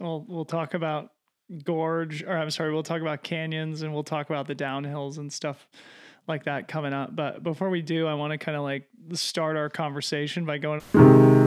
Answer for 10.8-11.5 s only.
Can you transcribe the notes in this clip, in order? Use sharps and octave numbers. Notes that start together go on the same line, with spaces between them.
C3 D#3 G#3